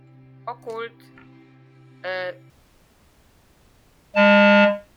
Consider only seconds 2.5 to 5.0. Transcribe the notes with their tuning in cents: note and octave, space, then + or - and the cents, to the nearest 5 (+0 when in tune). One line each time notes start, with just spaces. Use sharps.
G#3 -35 A5 +0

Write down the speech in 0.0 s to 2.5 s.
okult, e,